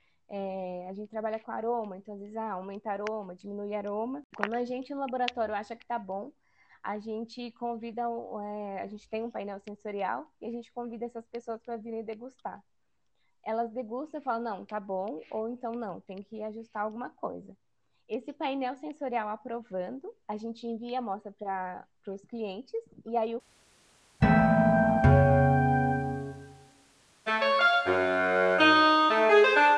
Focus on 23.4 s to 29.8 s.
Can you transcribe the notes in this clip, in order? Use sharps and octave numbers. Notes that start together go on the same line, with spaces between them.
A#1 E3 G#3 A3 B3 E5 G5
F2 C#3 B3
A3
C#5
F5
F#2
D#4
A3
G#4
C5
D4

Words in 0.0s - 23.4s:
É, a gente trabalha com aroma, então às vezes ah, aumenta aroma, diminui aroma. Quando a gente no laboratório acha que tá bom, a gente convida, é, a gente tem um painel sensorial e a gente convida essas pessoas para virem degustar. Elas degustam e falam, não, tá bom, ou então não, tem que ajustar alguma coisa. Esse painel sensorial aprovando, a gente envia a amostra para os clientes, e aí o